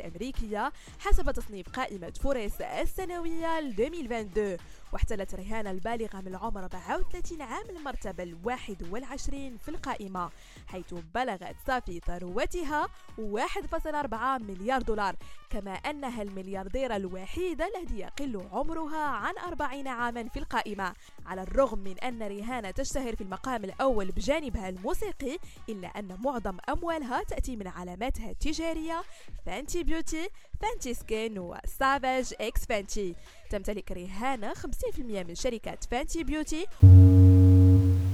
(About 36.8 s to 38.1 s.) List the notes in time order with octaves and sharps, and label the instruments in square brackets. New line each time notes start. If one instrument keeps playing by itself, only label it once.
[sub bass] F#2